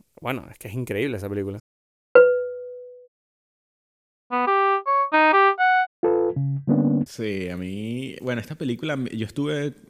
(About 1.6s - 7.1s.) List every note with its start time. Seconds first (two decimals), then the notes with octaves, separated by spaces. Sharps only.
2.15 B4
4.32 B3
4.47 G4
4.86 C#5
5.13 D#4
5.33 G4
5.59 F#5
6.03 F4 A4 B4
6.36 C#3
6.67 D3 G3 A#3 B3 C#4 D4